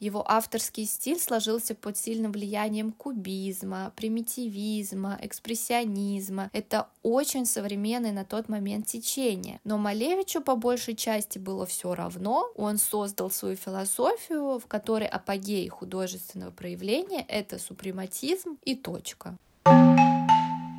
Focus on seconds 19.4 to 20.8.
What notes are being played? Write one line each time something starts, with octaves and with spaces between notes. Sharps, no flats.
E3 B3 A5
G#5
A5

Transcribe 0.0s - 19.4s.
Его авторский стиль сложился под сильным влиянием кубизма, примитивизма, экспрессионизма. Это очень современное на тот момент течение. Но Малевичу по большей части было все равно. Он создал свою философию, в которой апогей художественного проявления— это супрематизм и точка.